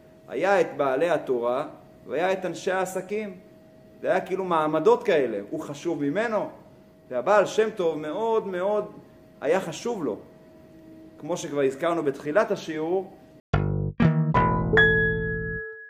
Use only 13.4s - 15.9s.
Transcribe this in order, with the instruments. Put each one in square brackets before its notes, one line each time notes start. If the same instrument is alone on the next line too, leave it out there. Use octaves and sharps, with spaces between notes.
[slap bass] G1
D#3 E3 A#3
[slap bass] E1 A1 [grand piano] B5
[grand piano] A4 G#6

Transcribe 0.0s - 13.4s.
היה את בעלי התורה והיה את אנשי העסקים. זה היה כאילו מעמדות כאלה, הוא חשוב ממנו. והבעל שם טוב מאוד מאוד היה חשוב לו. כמו שכבר הזכרנו בתחילת השיעור,